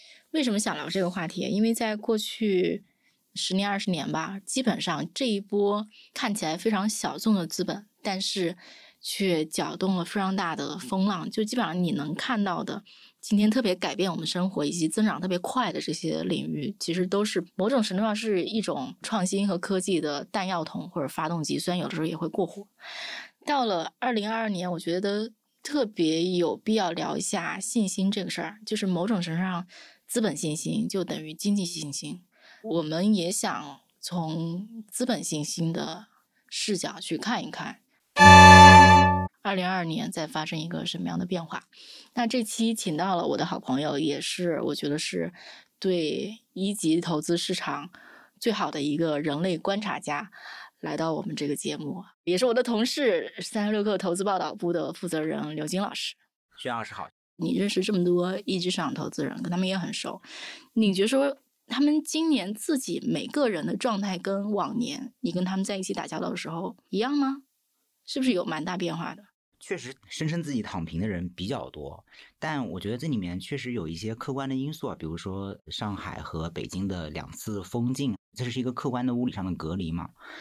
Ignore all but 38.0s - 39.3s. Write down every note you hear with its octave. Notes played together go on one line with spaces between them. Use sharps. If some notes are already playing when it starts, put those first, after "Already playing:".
F#2 D5 A5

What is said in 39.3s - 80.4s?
二零二二年在发生一个什么样的变化？那这期请到了我的好朋友，也是我觉得是对一级投资市场最好的一个人类观察家，来到我们这个节目，也是我的同事三十六氪投资报道部的负责人刘金老师。徐老师好，你认识这么多一级市场投资人，跟他们也很熟，你觉得说他们今年自己每个人的状态跟往年你跟他们在一起打交道的时候一样吗？是不是有蛮大变化的？确实声称自己躺平的人比较多，但我觉得这里面确实有一些客观的因素啊，比如说上海和北京的两次封禁，这是一个客观的物理上的隔离嘛。